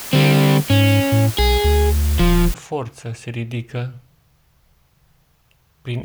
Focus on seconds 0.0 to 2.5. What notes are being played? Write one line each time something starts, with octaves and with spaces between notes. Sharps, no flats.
D3 G3 C4
G#2 C#4
A2
B1 G#4
D2
D#1 F3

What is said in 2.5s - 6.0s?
forță se ridică prin